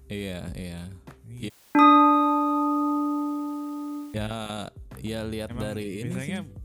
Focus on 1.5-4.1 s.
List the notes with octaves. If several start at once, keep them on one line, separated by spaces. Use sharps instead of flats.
D4 D#6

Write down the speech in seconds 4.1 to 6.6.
Ya, ya lihat Emang dari ini biasanya sih.